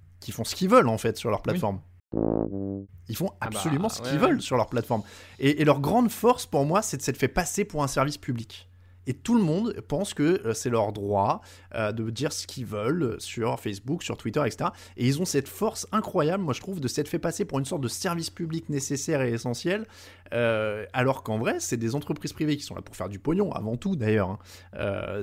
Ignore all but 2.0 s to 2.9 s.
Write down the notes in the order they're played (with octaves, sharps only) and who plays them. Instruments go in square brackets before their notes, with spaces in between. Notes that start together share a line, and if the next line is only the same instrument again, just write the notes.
[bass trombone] A1
G2